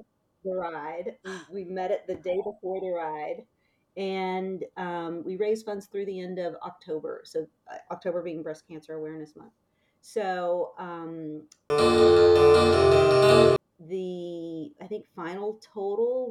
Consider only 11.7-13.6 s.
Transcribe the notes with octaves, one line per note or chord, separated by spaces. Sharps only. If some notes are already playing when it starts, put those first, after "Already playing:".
Already playing: D3
F2 A#3
F2
F2
D3
F2 A#3
C3
D#3
C3
G#3
F2 A#3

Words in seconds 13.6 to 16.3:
the I think final total